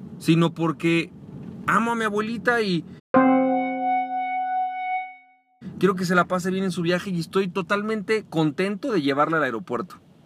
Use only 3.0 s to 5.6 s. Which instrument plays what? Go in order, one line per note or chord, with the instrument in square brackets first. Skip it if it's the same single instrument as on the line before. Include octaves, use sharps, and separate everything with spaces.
[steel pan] C4 C5 [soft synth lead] F#5